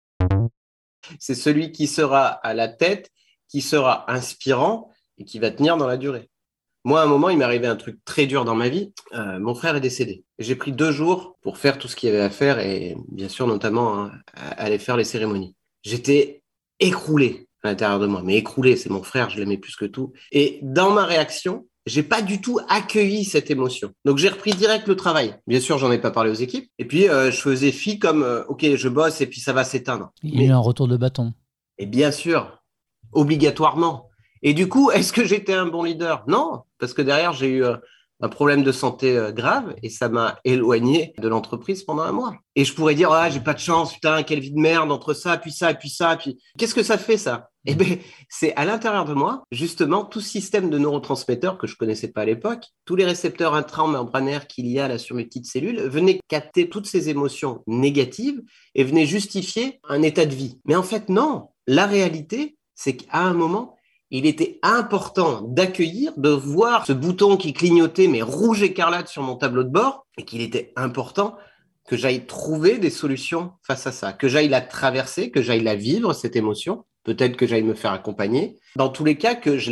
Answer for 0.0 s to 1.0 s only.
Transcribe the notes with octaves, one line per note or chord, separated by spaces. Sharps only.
F#2
G2
A#2